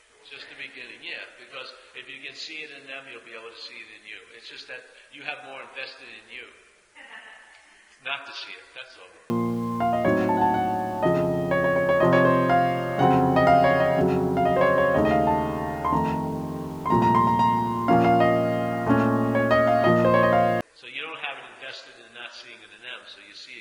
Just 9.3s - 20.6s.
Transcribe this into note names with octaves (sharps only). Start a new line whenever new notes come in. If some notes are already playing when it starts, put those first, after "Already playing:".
Already playing: A#2 F3 A#3 C6
F5
D#5
A2 F#3 C4 D#4 C#5
A5
F#5
A5
F#5
F2 C#3 F3 D#5
C#5
C#5
C#5
C#5
C3 F3 C4 D#5
C#5
C5
F5
F2 C#3 F#3 C4 F#5
D#5
F5
C#5
D#5
F2 C#3 F#3
F5
D#5
C5
C#5
C#5
D#2 C#3 A3 D#4 D#5
D#5
F5
A5
C6
F2 D#3 A3 D#4 A#5
C6
C2 A#2 F3 A3 A#5
A#5
C6
A#5
A#5
A#2 F3 A#3 C#4 F5
F5
D#5
A#2 A3 C#4
C#5
D#5
F5
A#2 F3 A#3 D#5
C5
C#5
D#5
F5